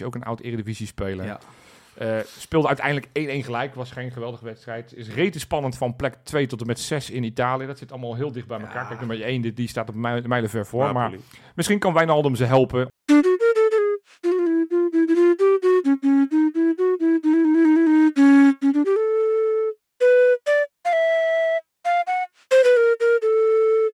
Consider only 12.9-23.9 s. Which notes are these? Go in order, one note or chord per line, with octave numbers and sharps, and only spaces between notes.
D4
F#4
A#4
A4
A4
G#4
F4
F#4
F4
E4
F4
E4
E4
F4
G4
F#4
C#4
C#4
D#4
E4
F#4
E4
D#4
E4
D#4
E4
D#4
E4
D#4
C#4
C#4
D4
G4
A4
B4
D5
F5
E5
F5
F#5
C5
B4
A#4
A#4
A4